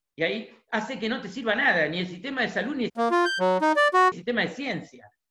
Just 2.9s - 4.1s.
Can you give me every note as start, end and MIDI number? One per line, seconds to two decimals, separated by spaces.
2.97 3.09 58
3.11 3.25 65
3.25 3.38 91
3.40 3.58 54
3.61 3.72 63
3.76 3.88 74
3.94 4.08 66